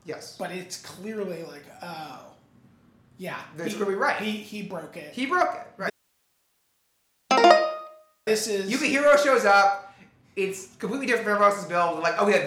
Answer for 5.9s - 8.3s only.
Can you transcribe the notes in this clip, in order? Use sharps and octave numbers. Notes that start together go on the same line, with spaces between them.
C4
A#4
F4
D#5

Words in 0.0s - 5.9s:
Yes. but it's clearly like oh yeah That's he- gonna be right. he he broke it He broke it. Right.